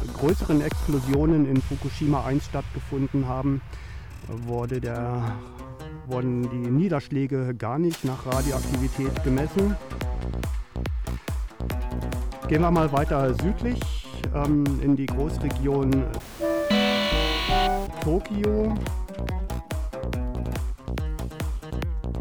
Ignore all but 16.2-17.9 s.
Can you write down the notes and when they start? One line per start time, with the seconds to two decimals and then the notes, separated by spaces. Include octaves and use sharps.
16.40 E4 D5
16.71 G#3 B3 E4 F#4
17.12 G#1 D#3
17.49 D1 G3 F#5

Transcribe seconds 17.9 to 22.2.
Tokio.